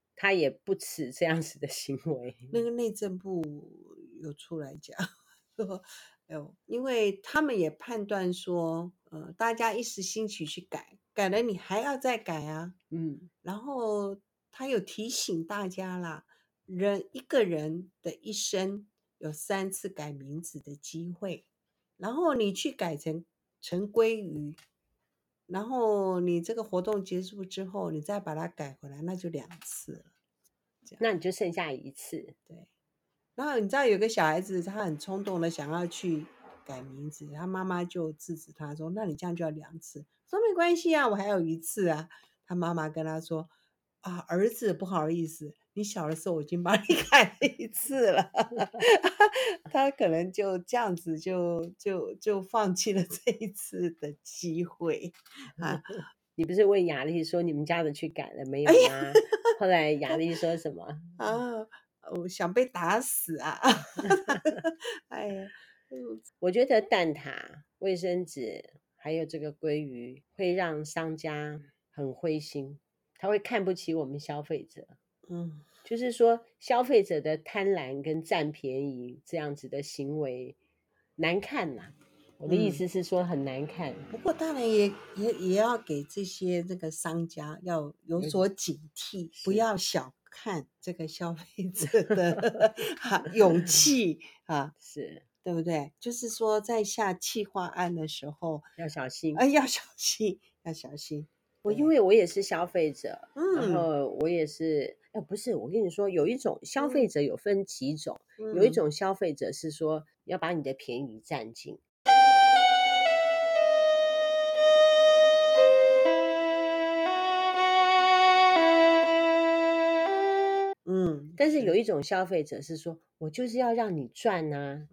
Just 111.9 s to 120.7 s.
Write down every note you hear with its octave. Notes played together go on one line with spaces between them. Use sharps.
G5
F#5
E5
D#5
D#5
C5
E4
F#4
F#4
E4
E4
G4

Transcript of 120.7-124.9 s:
嗯，但是有一种消费者是说，我就是要让你赚呐、啊。